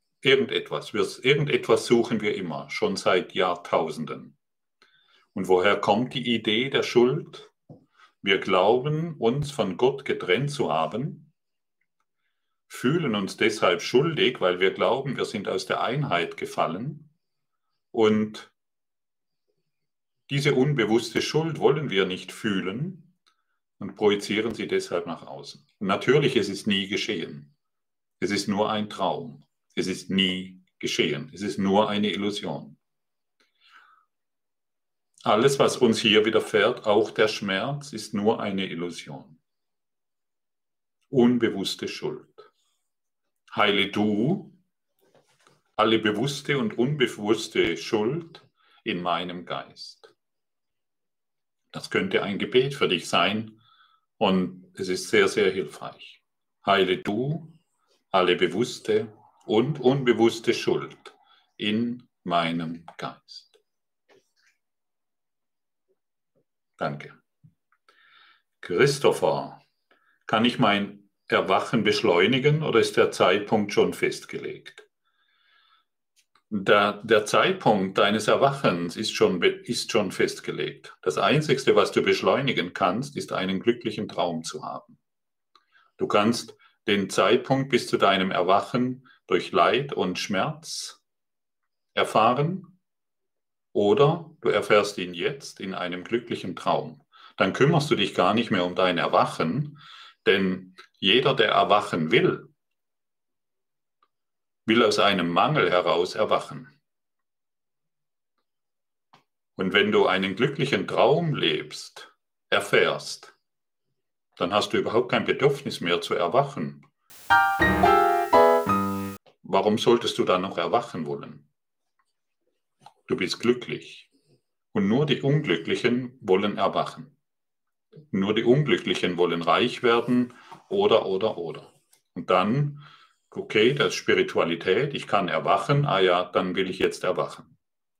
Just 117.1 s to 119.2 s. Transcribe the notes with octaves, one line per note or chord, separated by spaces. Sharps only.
G5 A#5 D6 F6 G6
D#1 B1 A#6
F4 G4 G#4 F5 G5 E6
B3 G#4 D5 E5 B5
G2 D#6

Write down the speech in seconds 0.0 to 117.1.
irgendetwas. Wir, irgendetwas suchen wir immer, schon seit Jahrtausenden. Und woher kommt die Idee der Schuld? Wir glauben, uns von Gott getrennt zu haben, fühlen uns deshalb schuldig, weil wir glauben, wir sind aus der Einheit gefallen. Und diese unbewusste Schuld wollen wir nicht fühlen, und projizieren sie deshalb nach außen. Und natürlich ist es nie geschehen. Es ist nur ein Traum. Es ist nie geschehen. Es ist nur eine Illusion. Alles, was uns hier widerfährt, auch der Schmerz, ist nur eine Illusion. Unbewusste Schuld. Heile du alle bewusste und unbewusste Schuld in meinem Geist. Das könnte ein Gebet für dich sein, und es ist sehr, sehr hilfreich. Heile du alle bewusste und unbewusste Schuld in meinem Geist. Danke. Christopher, kann ich mein Erwachen beschleunigen oder ist der Zeitpunkt schon festgelegt? Der, der Zeitpunkt deines Erwachens ist schon, ist schon festgelegt. Das Einzige, was du beschleunigen kannst, ist einen glücklichen Traum zu haben. Du kannst den Zeitpunkt bis zu deinem Erwachen durch Leid und Schmerz erfahren oder du erfährst ihn jetzt in einem glücklichen Traum. Dann kümmerst du dich gar nicht mehr um dein Erwachen, denn jeder, der erwachen will, will aus einem Mangel heraus erwachen. Und wenn du einen glücklichen Traum lebst, erfährst, dann hast du überhaupt kein Bedürfnis mehr zu erwachen.